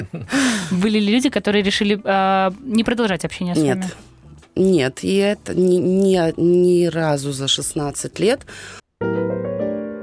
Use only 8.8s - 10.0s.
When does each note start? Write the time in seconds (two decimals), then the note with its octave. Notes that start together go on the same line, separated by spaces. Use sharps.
9.01 A2 F#3 B3 E4 G4 A#4
9.16 B4
9.30 C5
9.45 C#5
9.59 A3 D4 G4 D5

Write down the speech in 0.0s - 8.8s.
Были ли люди, которые решили а, не продолжать общение с Нет. вами? Нет, и это ни, ни, ни разу за 16 лет.